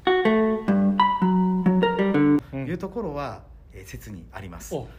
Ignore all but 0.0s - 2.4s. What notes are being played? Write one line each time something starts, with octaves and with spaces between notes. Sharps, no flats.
F#4
A3
G2
B5
F#3
F#3
A#4
G3
D3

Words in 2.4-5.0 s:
いうところはえー切にあります。お。